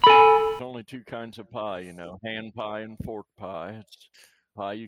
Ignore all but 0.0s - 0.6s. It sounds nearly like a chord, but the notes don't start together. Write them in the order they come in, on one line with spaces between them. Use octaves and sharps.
B5 A4 G#5